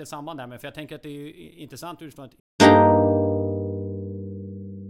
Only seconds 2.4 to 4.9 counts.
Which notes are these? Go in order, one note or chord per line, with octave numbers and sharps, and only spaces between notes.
G2 A#3 D#4 G4 A#5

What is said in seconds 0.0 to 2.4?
det ett samband där? Men för jag tänker att det är intressant utifrån ett